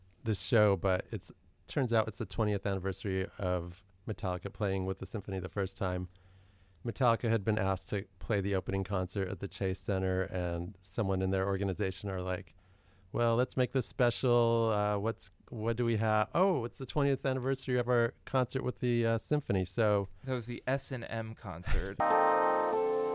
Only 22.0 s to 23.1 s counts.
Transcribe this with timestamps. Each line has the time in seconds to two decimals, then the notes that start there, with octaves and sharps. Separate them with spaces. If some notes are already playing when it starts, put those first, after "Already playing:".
Already playing: A#2 F3 C4 D#4 G4
22.10 A4
22.73 D3 F3 C4 A4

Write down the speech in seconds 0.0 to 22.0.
this show, but it's turns out it's the 20th anniversary of Metallica playing with the symphony the first time. Metallica had been asked to play the opening concert at the Chase Center, and someone in their organization are like, "Well, let's make this special. Uh, what's what do we have? Oh, it's the 20th anniversary of our concert with the uh, symphony. So That was the S and M concert.